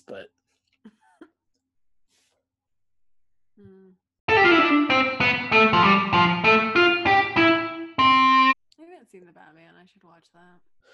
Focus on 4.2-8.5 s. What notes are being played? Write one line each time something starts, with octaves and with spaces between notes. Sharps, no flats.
A4
G4
F4
E4
D4
C4
B3
A3
F3
G3
F3
A3
F4
G4
E4
C4